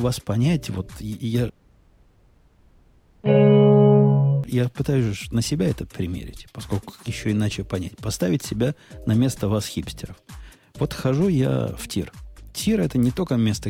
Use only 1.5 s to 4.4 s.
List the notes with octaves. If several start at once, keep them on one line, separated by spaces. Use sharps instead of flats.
C#3 G#3 B4 C#5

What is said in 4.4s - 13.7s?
я пытаюсь на себя это примерить, поскольку еще иначе понять. Поставить себя на место вас, хипстеров. Вот хожу я в тир– Тир это не только место,